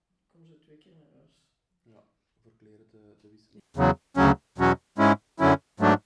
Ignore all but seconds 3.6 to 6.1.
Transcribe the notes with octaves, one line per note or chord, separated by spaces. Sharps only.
E2 C#3 F#3
D2 C#3 F#3 C#4
E2 B2 F#3 C#4 F#4
G#2 G#3 C#4 E4
F#2 D3 F#3 C#4 E4
G#2 F#3 A3 D4